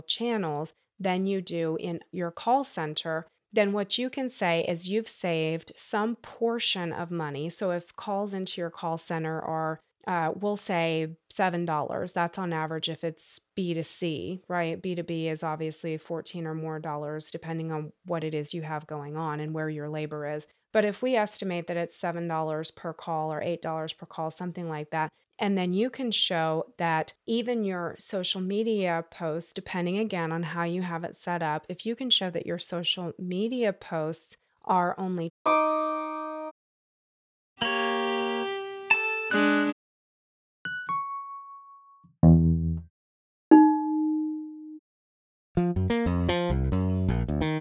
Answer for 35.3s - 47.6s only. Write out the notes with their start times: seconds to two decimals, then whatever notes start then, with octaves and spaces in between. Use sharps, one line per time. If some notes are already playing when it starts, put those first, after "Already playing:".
35.46 D#4 D6 D#6
37.62 A#3 G4 C#5
38.91 A4 A5
39.31 G#3 D4 D5 F#6
40.65 F#6
40.89 C#6
42.23 E2
43.51 D#4
45.57 F3
45.76 F#2
45.90 A#3
46.06 F2
46.29 F3
46.50 C2
46.72 F#2
47.08 A#1
47.28 D2
47.41 D#3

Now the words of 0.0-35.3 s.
channels than you do in your call center, then what you can say is you've saved some portion of money. So if calls into your call center are, uh, we'll say $7, that's on average if it's B2C, right? B2B is obviously 14 or more dollars, depending on what it is you have going on and where your labor is. But if we estimate that it's $7 per call or $8 per call, something like that, and then you can show that even your social media posts, depending again on how you have it set up, if you can show that your social media posts are only